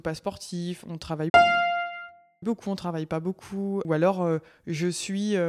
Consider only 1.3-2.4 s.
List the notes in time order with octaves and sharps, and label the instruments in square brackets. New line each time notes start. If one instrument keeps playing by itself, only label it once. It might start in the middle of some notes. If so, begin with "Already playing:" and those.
[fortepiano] F5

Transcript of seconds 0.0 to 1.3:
pas sportif, on travaille